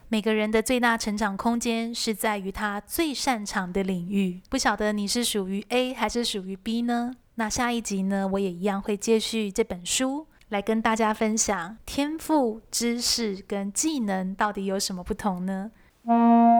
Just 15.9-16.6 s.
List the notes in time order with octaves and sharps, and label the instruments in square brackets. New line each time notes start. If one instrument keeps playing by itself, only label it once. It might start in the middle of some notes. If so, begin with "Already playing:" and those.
[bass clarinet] A#3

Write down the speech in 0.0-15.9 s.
每个人的最大成长空间是在于他最擅长的领域。不晓得你是属于 A 还是属于 B 呢？那下一集呢，我也一样会接续这本书来跟大家分享天赋、知识跟技能到底有什么不同呢？